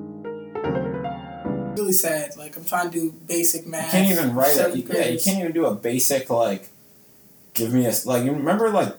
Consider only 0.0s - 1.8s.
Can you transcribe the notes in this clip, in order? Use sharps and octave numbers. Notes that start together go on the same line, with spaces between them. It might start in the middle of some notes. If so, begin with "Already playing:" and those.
Already playing: G2 D#3 G#3
A#4
A4
D#2 C#3 F#3 A3 C4 A#4
C5
A#4
B4
F5
C#2 C#3 E3 G3 B3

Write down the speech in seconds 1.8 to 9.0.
really sad like i'm trying to do basic You math can't even write it. Yeah, you can't even do a basic like. Give me a like. You remember like